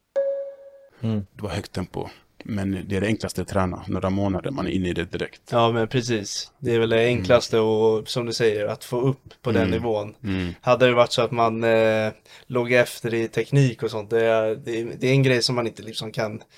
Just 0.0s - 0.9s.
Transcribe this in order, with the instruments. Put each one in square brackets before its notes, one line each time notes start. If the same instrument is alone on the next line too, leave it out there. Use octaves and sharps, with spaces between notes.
[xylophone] C#5